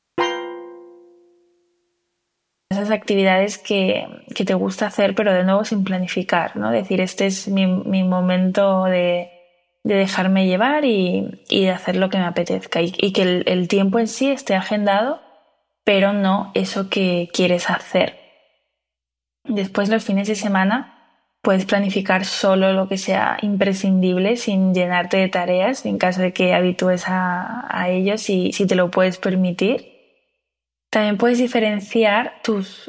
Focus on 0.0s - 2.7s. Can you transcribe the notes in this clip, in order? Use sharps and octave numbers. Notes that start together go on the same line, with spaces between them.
F4 B4 G5 A#5 C6